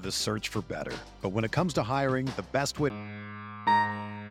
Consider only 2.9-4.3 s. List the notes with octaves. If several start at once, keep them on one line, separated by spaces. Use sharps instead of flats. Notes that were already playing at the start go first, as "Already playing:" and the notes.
Already playing: G#2
G#2 A#5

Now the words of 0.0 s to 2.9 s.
the search for better. But when it comes to hiring, the best way